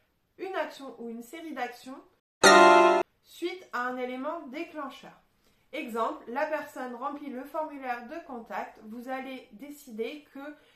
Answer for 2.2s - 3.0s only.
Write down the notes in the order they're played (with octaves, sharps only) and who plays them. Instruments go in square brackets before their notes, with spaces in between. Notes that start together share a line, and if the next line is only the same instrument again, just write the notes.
[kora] G3 F#4 [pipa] D4 [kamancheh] F4 E5 [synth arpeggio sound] D#6 F6 A#6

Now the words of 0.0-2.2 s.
une action ou une série d'actions